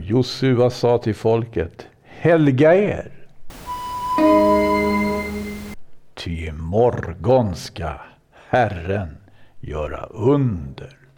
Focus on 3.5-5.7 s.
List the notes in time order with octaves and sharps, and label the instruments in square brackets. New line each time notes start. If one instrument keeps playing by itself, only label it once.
[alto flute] B5
[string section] D#2 G#3 C7 [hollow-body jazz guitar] D#4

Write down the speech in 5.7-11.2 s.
ty imorgon ska Herren göra under